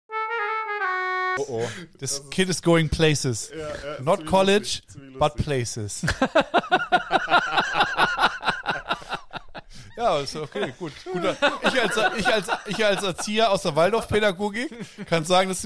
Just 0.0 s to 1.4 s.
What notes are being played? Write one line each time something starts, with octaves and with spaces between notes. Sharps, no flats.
A4
A#4
G#4
A4
G#4
G4
F#4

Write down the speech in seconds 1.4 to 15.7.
Oh, this kid is going places. Ja, ja, Not college, lustig, but places. ja, ist okay, gut. Guter, ich, als, ich, als, ich als Erzieher aus der Waldorfpädagogik kann sagen, das ist